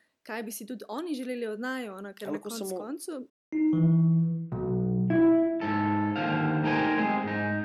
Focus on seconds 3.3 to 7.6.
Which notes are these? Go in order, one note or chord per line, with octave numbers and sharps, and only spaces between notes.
D#4
E3
B1
E4
G#2 A4
D#2 D3 C5 F5
A3 D#4 G4 A#4 C5 G#5
G#3 C4 G#4
G#2 D#4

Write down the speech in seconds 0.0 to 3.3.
kaj bi si tudi oni želeli od najo, ker A na koncu samo- koncev.